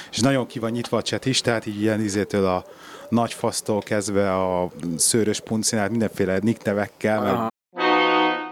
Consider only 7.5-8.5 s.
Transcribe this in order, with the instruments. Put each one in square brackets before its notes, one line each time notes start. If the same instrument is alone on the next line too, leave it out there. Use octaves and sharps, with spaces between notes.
[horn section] F3 B3 D#4 F#4